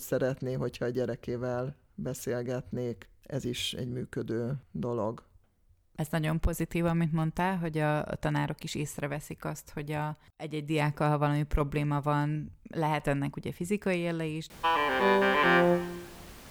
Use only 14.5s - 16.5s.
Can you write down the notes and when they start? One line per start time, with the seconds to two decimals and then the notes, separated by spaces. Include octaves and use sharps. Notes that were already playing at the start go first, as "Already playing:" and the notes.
14.64 E3
14.76 D3
14.89 C3
15.00 B2 G3
15.21 C3
15.34 D3
15.43 C3 F3